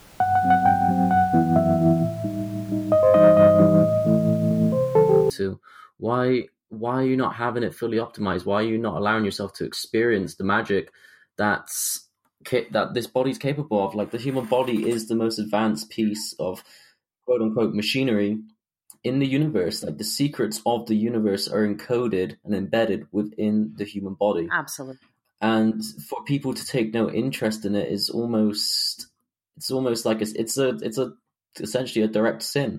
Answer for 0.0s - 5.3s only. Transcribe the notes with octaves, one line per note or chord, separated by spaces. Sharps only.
G2 F#5
F#5
F#3 C4
F#5
G2 G5
F#3 C4
F#2 F#5
E3 B3 E4
F#2 E5
E3 B3 E4
A2
G3 D#4
A2
G3 D#4
G2 D#5
C5
E3 G3 D#4 D#5
G2 D#5
E3 G3 D#4
A2
E3 A3 E4
A2
E3 A3 E4
C3 C5
D#3 F#3 A4
G4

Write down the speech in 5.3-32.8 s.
to? Why why are you not having it fully optimized? Why are you not allowing yourself to experience the magic that's that this body's capable of? Like the human body is the most advanced piece of quote unquote machinery in the universe. Like the secrets of the universe are encoded and embedded within the human body. Absolutely. And for people to take no interest in it is almost it's almost like it's, it's a it's a essentially a direct sin.